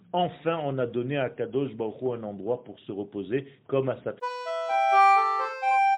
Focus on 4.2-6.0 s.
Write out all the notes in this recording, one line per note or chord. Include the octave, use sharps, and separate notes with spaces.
B4
E5
G5
G4
A4
C5
G5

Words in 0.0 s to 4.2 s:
Enfin, on a donné à Kadosh Baruch un endroit pour se reposer, comme à cette